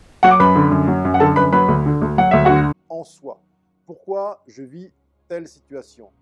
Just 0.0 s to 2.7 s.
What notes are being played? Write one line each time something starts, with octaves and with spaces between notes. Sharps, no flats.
F#3 F#4 F#5
D6
F#2 B4 B5
D3
F#2
F#3
F#2
F#5
D3 A4 A5
F#2 B4 B5
F#3 B4 B5
D2
D3
D2
F#3 F#5
D2 E5
D3 F#4 F#5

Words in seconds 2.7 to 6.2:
en soi. Pourquoi je vis telle situation?